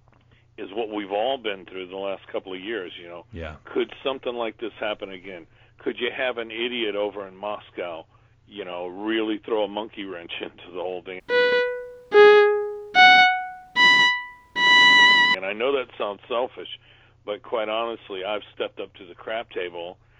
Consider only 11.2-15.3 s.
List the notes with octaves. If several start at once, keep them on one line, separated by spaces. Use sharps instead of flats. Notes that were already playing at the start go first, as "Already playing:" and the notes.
B4
G#4
F#5
B5
B5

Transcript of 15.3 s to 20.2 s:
And I know that sounds selfish, but quite honestly, I've stepped up to the crap table